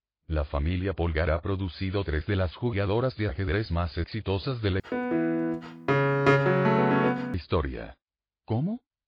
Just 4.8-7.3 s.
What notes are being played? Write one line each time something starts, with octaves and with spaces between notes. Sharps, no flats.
B3
E3
C#3
C#3
F#3
A3
B3
C#4
B3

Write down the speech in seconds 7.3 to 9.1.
historia. ¿Cómo?